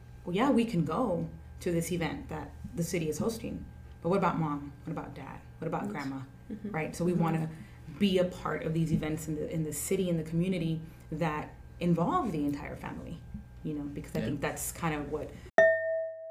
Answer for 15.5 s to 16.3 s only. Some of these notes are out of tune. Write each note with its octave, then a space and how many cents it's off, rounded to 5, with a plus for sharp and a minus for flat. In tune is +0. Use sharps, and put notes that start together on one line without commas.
E5 -25